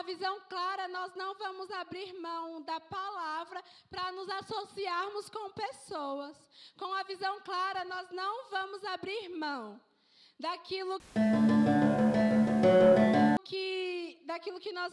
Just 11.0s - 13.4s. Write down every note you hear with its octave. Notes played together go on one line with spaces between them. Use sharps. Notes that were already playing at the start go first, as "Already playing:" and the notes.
A3
D3
D3
D3
D2
D2
A3
D2
D2
F#3
D2
A3
D3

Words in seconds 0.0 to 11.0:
visão clara, nós não vamos abrir mão da palavra para nos associarmos com pessoas. Com a visão clara, nós não vamos abrir mão daquilo